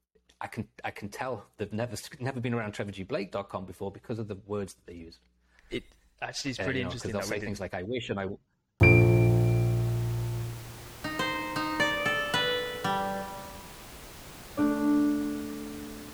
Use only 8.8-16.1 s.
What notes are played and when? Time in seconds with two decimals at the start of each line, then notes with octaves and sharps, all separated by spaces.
8.81 A#1 A4 D7
11.04 D#4
11.19 C5
11.56 D#4
11.80 D5
12.06 A4
12.34 B4
12.84 G3
14.57 A3 D4 D5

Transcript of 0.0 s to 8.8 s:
I can I can tell they've never never been around trevorgblake.com before because of the words that they use. It Actually, is pretty uh, interesting. Because they'll say things like "I wish" and "I."